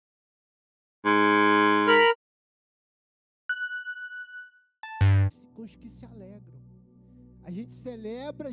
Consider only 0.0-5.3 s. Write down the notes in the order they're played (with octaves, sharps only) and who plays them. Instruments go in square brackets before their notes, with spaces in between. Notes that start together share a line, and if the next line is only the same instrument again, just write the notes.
[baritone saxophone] G#2
[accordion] A#4 B5 F6
[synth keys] F#6
A5
G2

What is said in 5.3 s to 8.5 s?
com os que se alegram. A gente celebra